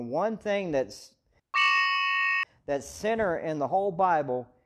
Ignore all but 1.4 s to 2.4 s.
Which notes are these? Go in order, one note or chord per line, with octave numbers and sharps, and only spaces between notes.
C#6 D6 A#6 C#7 E7 F#7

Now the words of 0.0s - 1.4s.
one thing that's